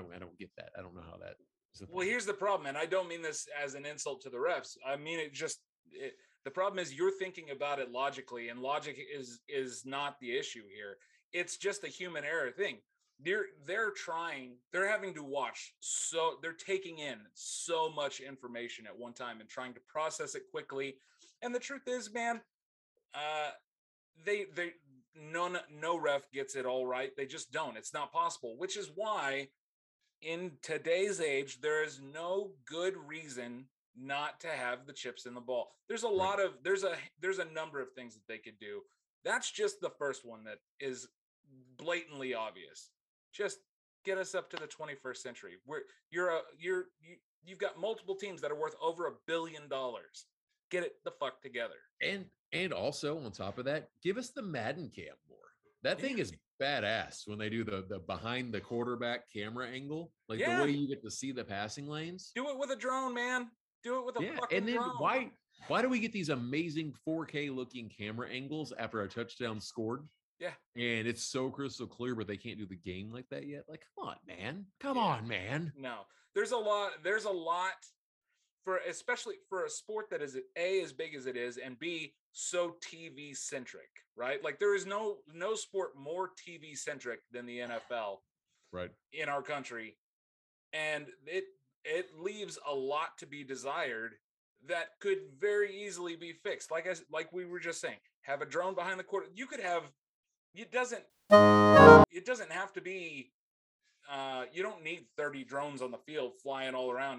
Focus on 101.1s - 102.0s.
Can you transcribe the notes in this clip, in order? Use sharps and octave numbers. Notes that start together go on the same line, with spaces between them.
G#2 G#3 D#5
F#2 D#3 G#3 C#5
A#4